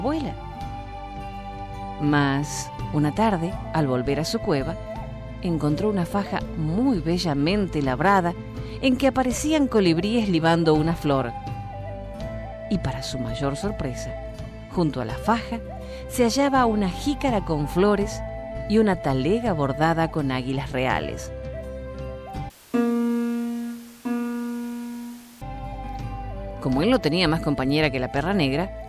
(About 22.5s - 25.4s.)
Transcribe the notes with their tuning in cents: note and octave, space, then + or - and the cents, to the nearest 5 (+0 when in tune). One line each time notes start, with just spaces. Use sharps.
A#3 +20
A#3 +40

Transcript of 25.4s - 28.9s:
Como él no tenía más compañera que la perra negra,